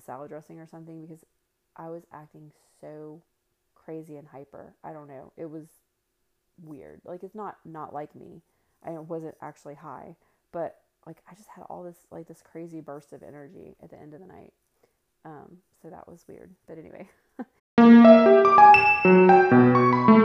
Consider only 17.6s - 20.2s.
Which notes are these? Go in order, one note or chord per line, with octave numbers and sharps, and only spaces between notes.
A#3
E5
G4
D6
G#5
E7
F#3
G5
B2
C#6
B5
A3